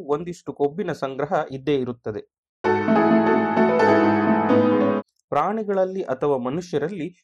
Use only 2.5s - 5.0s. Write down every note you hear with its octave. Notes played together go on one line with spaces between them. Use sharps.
G#2 F#4 A4
A3
E4 G#4
A3
F#4 A4
A3
A3 F#4 A4
B4
G#2 A4
E4 G#4
G#2
A3
A2 B3 D#4
G#3
C#4